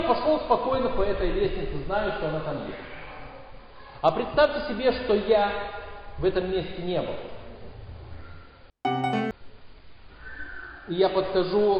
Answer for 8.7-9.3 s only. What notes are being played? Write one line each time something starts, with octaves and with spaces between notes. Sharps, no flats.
C3 F#5
F#5
A3